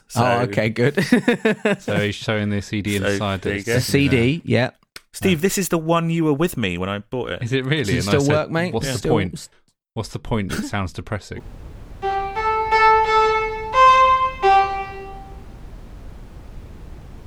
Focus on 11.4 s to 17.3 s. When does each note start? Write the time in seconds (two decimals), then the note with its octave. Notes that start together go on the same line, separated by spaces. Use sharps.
12.03 G4
12.36 A4
12.72 A4
13.05 A4
13.74 C5
14.43 G4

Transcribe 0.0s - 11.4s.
So, oh, okay, good. so he's showing the CD inside. there you that's- the CD, yeah. Steve, this is the one you were with me when I bought it. Is it really? Does it And I still said, work, mate? What's the Still- point? What's the point? It sounds depressing.